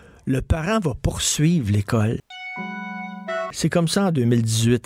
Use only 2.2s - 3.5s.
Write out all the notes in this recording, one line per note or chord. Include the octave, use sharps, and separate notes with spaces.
F#5
F#3 G#3 B5
F#4 E5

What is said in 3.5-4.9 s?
C'est comme ça en 2018.